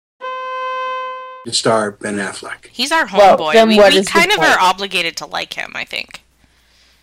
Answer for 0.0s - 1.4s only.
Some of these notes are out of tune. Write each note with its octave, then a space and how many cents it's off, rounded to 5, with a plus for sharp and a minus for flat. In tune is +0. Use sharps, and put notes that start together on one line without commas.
C5 -30